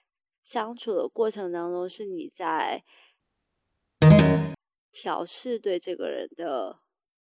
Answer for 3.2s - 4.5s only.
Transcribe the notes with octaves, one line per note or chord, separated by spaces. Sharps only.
D#3
G#3
F#2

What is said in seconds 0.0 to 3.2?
相处的过程当中，是你在